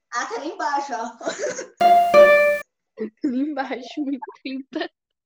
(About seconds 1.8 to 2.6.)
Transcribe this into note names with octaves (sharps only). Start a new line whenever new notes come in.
F5
D5